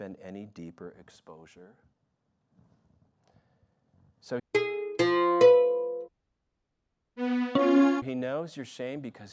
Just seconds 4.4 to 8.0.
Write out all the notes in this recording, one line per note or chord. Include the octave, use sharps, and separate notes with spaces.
G#4
F3
B4
B3
C#4 F4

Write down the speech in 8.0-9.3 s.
he knows your shame because